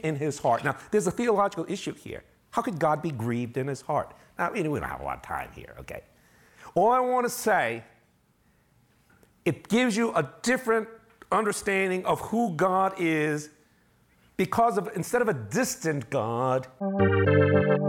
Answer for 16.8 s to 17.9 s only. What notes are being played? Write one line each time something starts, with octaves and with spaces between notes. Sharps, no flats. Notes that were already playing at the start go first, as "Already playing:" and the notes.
Already playing: G3
G2 G4 A#4
D3 A4 C5
G3